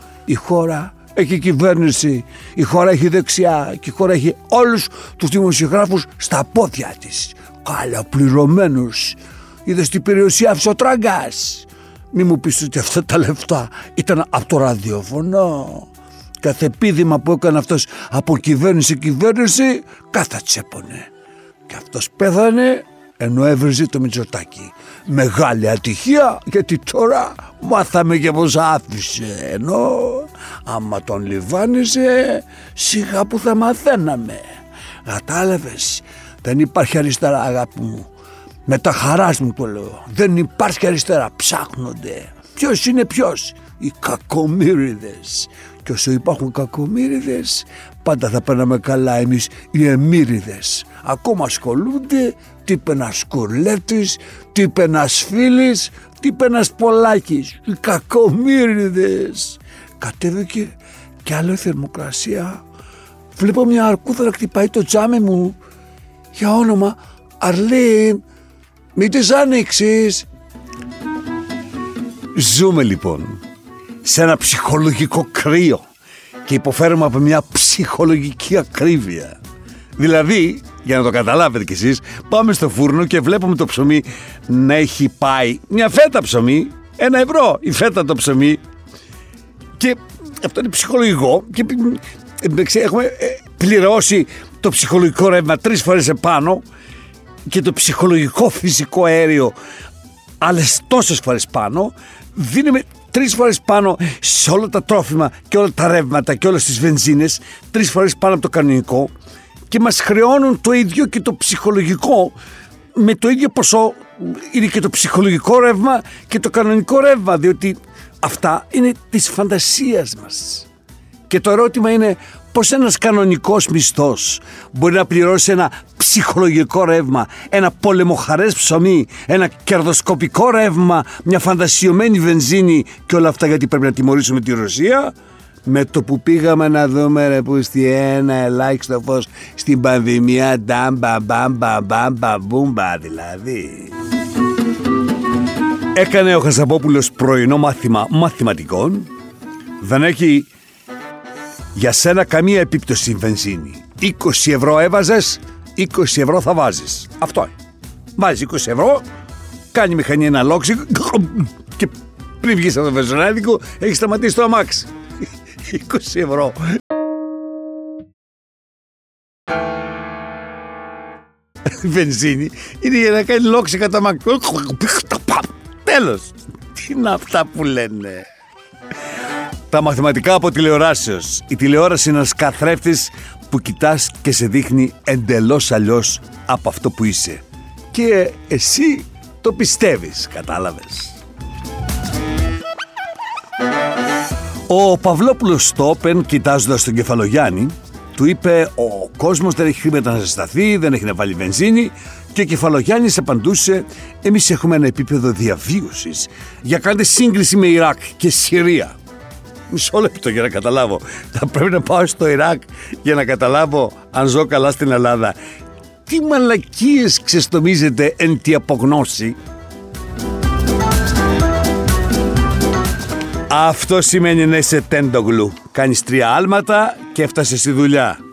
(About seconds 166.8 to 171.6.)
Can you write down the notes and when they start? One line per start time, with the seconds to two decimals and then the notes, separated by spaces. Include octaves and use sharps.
166.90 D#4 C#5 D#5
169.48 D#2 E3 A3 G5 F6